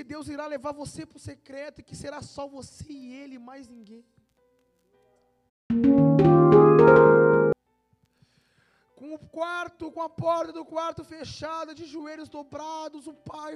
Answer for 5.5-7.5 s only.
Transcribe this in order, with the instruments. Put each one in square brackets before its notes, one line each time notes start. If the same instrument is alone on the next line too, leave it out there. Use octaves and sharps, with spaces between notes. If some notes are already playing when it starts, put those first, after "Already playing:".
[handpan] A#3
C#4
D#3
G4
D#3 F4
A#3 G#4
A#3 A#4
C5
A#4
G#3
G#3